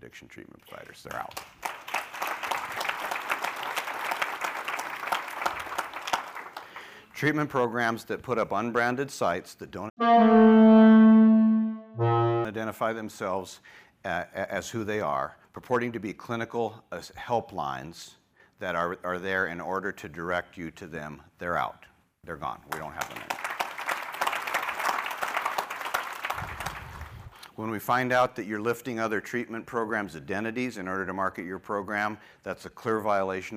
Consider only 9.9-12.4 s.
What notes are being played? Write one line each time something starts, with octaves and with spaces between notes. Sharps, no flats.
A#3
A3
A#2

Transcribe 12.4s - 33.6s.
identify themselves as who they are, purporting to be clinical uh, helplines that are, are there in order to direct you to them, they're out. They're gone. We don't have them anymore. When we find out that you're lifting other treatment programs' identities in order to market your program, that's a clear violation